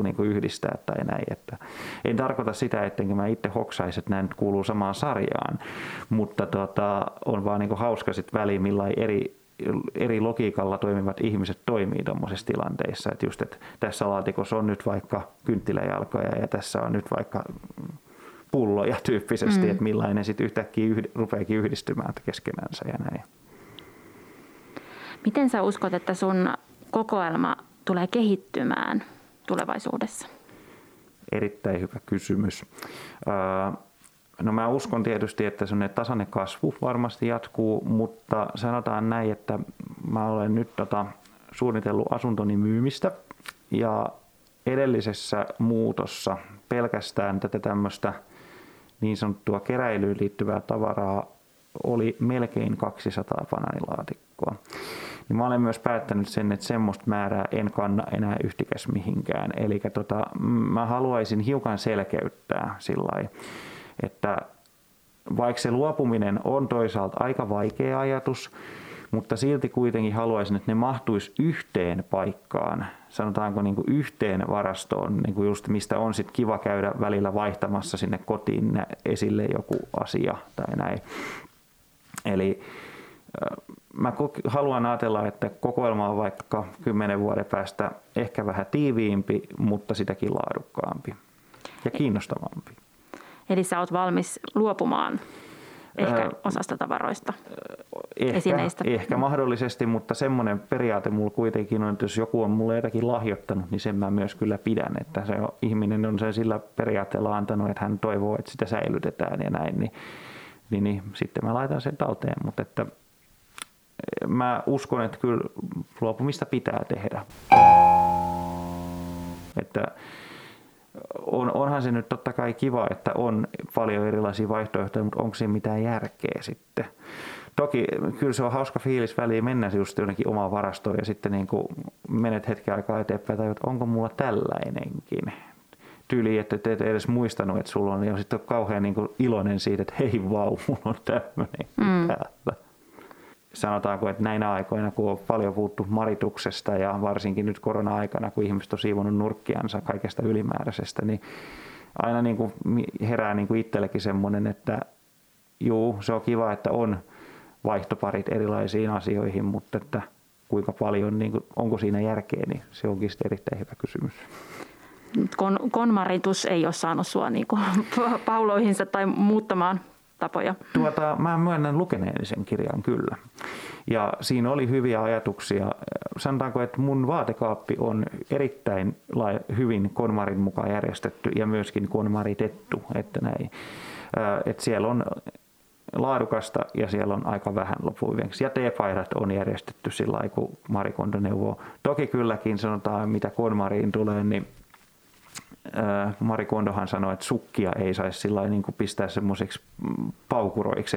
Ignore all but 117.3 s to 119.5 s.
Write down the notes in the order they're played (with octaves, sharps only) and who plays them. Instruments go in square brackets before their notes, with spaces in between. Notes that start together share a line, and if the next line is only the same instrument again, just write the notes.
[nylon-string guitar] F2 G#5 [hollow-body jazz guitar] G5